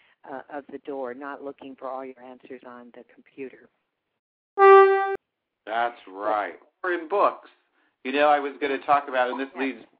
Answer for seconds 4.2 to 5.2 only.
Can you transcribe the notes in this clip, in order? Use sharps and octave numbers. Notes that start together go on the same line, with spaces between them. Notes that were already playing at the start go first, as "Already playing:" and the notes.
G4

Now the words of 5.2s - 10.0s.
that's right or in books you know i was going to talk about and this leads